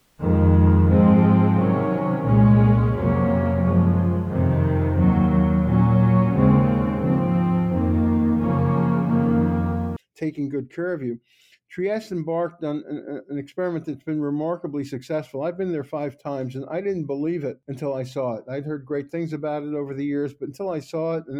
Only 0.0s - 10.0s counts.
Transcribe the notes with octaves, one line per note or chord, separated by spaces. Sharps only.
F2 D#3 G#3
G#2 F3 G#3 C4
C3 D#3 F#3 C#4
C2 A#2 G#3 C#4
F2 C3 F#3 A#3 C#4
F#2 F3 G#3
F2 C3 D#3
D#2 D#3 F#3
A#2 F#3 C#4
D#2 C#3 G#3 C4
G#2 F3 C4
F2 D#3 A#3
F#2 C#3 F3 A#3 C#4
F2 D#3 A#3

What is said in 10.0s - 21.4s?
taking good care of you. Trieste embarked on an, an, experiment that's been remarkably successful. I've been there five times and I didn't believe it until I saw it. I'd heard great things about it over the years, but until I saw it and